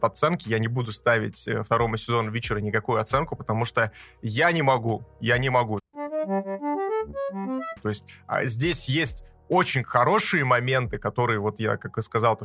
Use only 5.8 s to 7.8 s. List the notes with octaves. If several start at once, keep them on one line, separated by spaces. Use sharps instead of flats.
D4
D#4
G3
G3
D4
G4
A4
D2
C#5
G3
C4
E5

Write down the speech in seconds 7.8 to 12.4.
То есть а здесь есть очень хорошие моменты, которые, вот я, как и сказал, то,